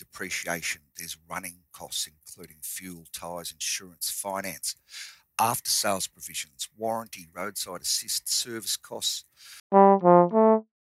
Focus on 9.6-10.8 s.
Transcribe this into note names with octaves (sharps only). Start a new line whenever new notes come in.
G3
F3
A3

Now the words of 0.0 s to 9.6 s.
depreciation, there's running costs, including fuel, tyres, insurance, finance, after sales provisions, warranty, roadside assist, service costs,